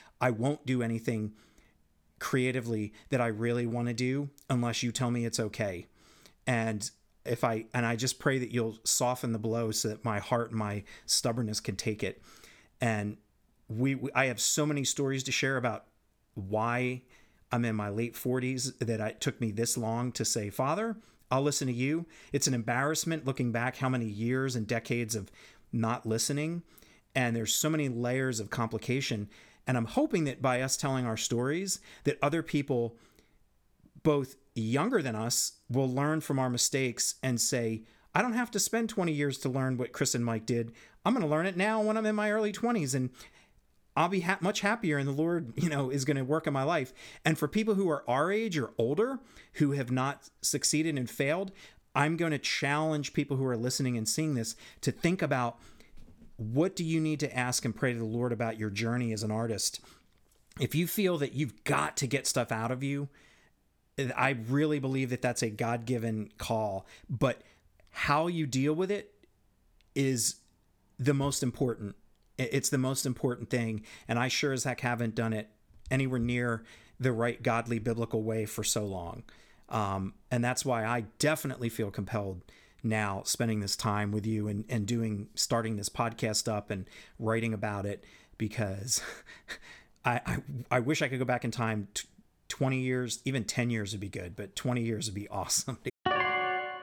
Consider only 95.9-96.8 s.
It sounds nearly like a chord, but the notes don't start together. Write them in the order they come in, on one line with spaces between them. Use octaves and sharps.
F#4 D5 C#5 C6 F#5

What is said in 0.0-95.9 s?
I won't do anything creatively that I really want to do unless you tell me it's okay. And if I and I just pray that you'll soften the blow so that my heart and my stubbornness can take it. And we, we I have so many stories to share about why I'm in my late 40s that it took me this long to say, Father, I'll listen to you. It's an embarrassment looking back how many years and decades of not listening. And there's so many layers of complication. And I'm hoping that by us telling our stories, that other people both younger than us will learn from our mistakes and say, I don't have to spend 20 years to learn what Chris and Mike did. I'm going to learn it now when I'm in my early 20s and I'll be ha- much happier and the Lord, you know, is going to work in my life. And for people who are our age or older who have not succeeded and failed, I'm going to challenge people who are listening and seeing this to think about what do you need to ask and pray to the Lord about your journey as an artist. If you feel that you've got to get stuff out of you, I really believe that that's a God given call, but how you deal with it is the most important. It's the most important thing. And I sure as heck haven't done it anywhere near the right godly biblical way for so long. Um, and that's why I definitely feel compelled now spending this time with you and, and doing starting this podcast up and writing about it because I, I, I wish I could go back in time 20 years, even 10 years would be good, but 20 years would be awesome to